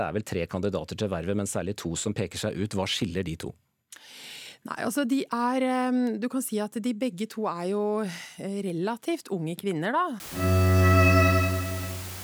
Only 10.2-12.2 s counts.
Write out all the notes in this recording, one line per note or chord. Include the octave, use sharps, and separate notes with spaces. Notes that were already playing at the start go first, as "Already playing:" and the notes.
F#2 E5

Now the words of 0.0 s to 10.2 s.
Det er vel tre kandidater til vervet, men særlig to som peker seg ut. Hva skiller de to? Nei, altså de er Du kan si at de begge to er jo eh, relativt unge kvinner, da.